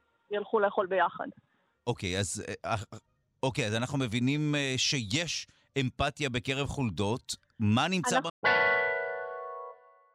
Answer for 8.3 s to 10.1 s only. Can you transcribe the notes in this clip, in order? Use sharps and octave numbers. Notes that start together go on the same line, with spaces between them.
A#4 B4 C#5 E5 F#5 A5